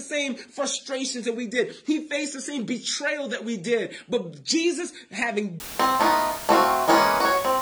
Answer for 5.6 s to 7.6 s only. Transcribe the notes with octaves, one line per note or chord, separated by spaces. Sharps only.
C4
A3 B3 D#4 F4
A3 C4 F#4 F5
E3 G#3 A#3 B3 C#4
F#4 C#5
C4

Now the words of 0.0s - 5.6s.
same frustrations that we did. He faced the same betrayal that we did. But Jesus having